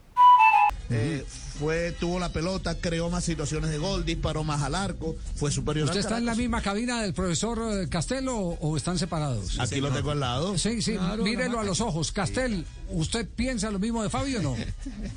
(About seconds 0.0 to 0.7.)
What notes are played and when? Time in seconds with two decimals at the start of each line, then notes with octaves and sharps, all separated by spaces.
0.17 B5
0.38 A5
0.52 G#5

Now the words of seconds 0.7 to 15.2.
eh, fue, tuvo la pelota, creó más situaciones de gol, disparó más al arco, fue superior ¿Usted al está en la misma cabina del profesor eh, Castelo o, están separados? Aquí lo tengo al lado. Sí, sí, Claro, mírelo a los ojos. Castel, ¿usted piensa lo mismo de Fabio o no?